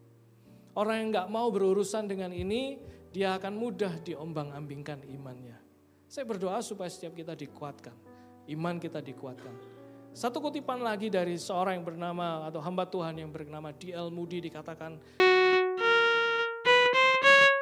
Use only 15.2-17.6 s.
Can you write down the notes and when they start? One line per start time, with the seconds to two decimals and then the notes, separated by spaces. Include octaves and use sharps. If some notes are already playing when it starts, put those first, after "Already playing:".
Already playing: F#4
15.80 A#4
16.66 B4
16.95 C5
17.23 C#5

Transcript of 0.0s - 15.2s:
Orang yang nggak mau berurusan dengan ini, dia akan mudah diombang-ambingkan imannya. Saya berdoa supaya setiap kita dikuatkan, iman kita dikuatkan. Satu kutipan lagi dari seorang yang bernama atau hamba Tuhan yang bernama D.L. Moody dikatakan,